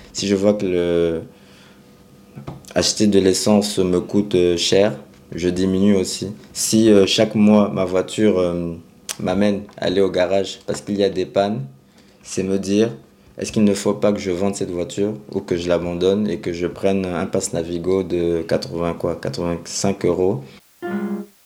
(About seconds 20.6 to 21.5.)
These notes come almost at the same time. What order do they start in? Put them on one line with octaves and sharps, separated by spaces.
F4 G3 G#3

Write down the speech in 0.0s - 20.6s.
si je vois que acheter de l'essence me coûte euh, cher, je diminue aussi. Si chaque mois ma voiture m'amène à aller au garage parce qu'il y a des pannes, c'est me dire est-ce qu'il ne faut pas que je vende cette voiture ou que je l'abandonne et que je prenne un pass Navigo de 80 quoi, 85 euros